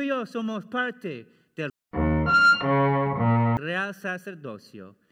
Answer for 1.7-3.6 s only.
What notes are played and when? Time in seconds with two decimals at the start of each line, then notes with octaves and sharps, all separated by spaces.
1.93 D#2
2.29 F6
2.64 C#3
3.17 A#2